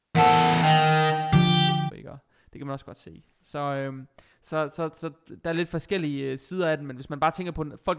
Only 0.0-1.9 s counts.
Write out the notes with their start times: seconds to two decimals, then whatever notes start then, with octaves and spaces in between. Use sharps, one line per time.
0.15 E2 A4 A#4 F#5 A5
0.63 D#3 G5
1.33 D3 F3 G4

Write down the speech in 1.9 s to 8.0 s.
ikke? Og det kan man også godt se. Så, øh, så, så, så der er lidt forskellige øh, sider af den, men hvis man bare tænker på folk,